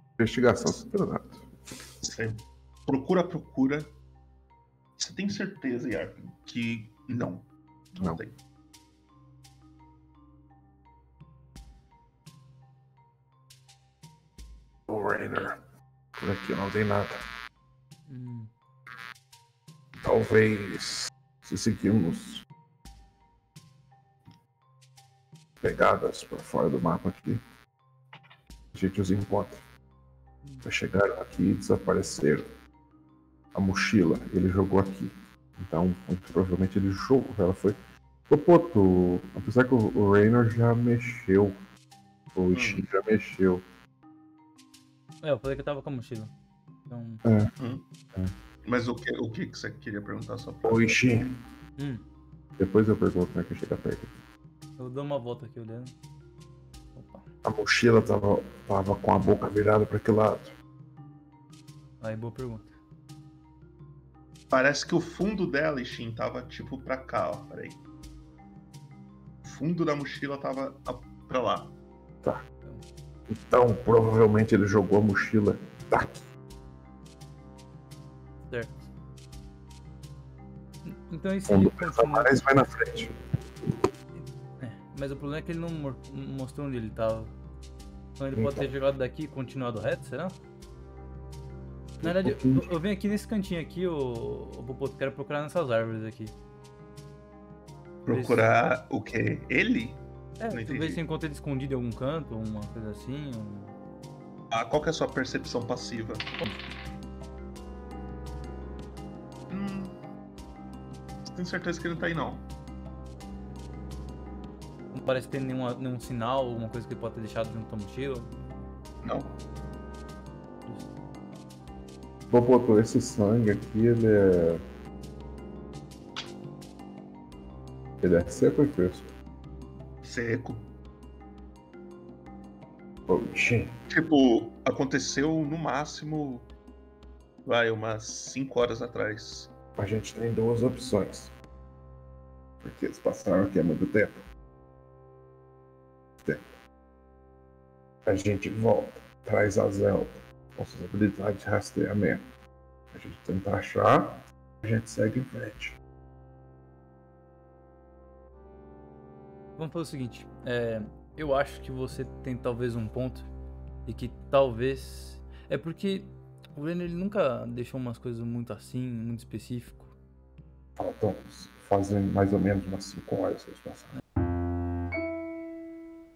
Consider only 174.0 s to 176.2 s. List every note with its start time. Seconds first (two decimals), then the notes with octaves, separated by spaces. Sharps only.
174.16 F2
174.92 E4 E5 C#7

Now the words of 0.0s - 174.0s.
investigação cidadanato. Você procura, procura. Você tem certeza, Yarp, que não. Não, Não. tem. O Rainer. Por aqui não tem nada. Hum. Talvez se seguirmos pegadas para fora do mapa aqui, a gente os encontra. Eles chegaram aqui e desapareceram. A mochila ele jogou aqui. Então, muito provavelmente ele jogou. Ela foi. Ô, Poto, apesar que o Raynor já mexeu. O Ishin já mexeu. É, eu falei que eu tava com a mochila. Então. É. Mas o que, o que você queria perguntar só pra... Ô, Ishin. Hum. Depois eu pergunto como é que chega perto. Eu dou uma volta aqui olhando. A mochila tava, tava com a boca virada para que lado? Aí, boa pergunta. Parece que o fundo dela, Ishin, tava tipo pra cá, ó. Peraí. O fundo da mochila tava pra lá. Tá. Então, provavelmente ele jogou a mochila daqui. Certo. Então isso. Quando continua... mais vai na frente. É, mas o problema é que ele não mostrou onde ele estava. Então ele então. pode ter então. jogado daqui e continuado reto, será? Na verdade, um eu, eu, venho aqui nesse cantinho aqui, o, o Popoto, quero procurar nessas árvores aqui. Procurar Esse... o quê? Ele? É, Não tu entendi. vê se encontra ele escondido em algum canto, uma coisa assim. um- Ah, qual que é a sua percepção passiva? Hum. Tenho certeza que ele não tá aí, não. Não parece ter nenhuma, nenhum sinal, alguma coisa que ele pode ter deixado dentro da mochila. Não. Popoto, esse sangue aqui, ele é. Ele é seco ou fresco? Seco. Oxi. Tipo, aconteceu no máximo. Vai, umas 5 horas atrás. A gente tem duas opções. Porque eles passaram aqui há muito tempo. Tempo. A gente volta, traz a Zelda, com suas habilidades de rastreamento. A gente tenta achar, a gente segue em frente. Vamos fazer o seguinte, é, eu acho que você tem talvez um ponto e que talvez é porque o Renner ele nunca deixou umas coisas muito assim, muito específico. Faltam fazendo mais ou menos umas 5 horas que eles passaram.